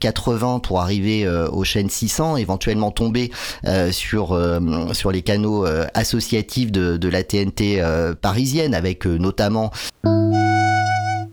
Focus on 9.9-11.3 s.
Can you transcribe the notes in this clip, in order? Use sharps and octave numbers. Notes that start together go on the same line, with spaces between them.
G#2 E4
F#5